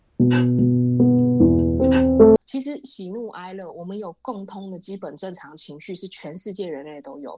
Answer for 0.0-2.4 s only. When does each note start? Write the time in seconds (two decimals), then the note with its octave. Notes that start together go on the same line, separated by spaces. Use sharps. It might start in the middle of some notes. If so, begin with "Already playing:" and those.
0.20 B2
0.59 B2
1.00 B3
1.40 E2
1.80 C4
2.19 A3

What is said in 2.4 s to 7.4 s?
其实喜怒哀乐，我们有共通的基本正常情绪，是全世界人类都有。